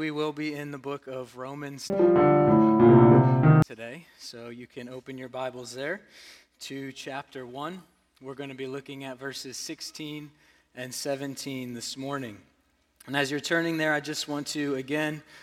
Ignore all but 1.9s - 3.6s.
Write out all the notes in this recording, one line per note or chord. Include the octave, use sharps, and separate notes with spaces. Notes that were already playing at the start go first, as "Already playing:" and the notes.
Already playing: G3
F3
D3
A2
A#2
C3
D3
C3
D#3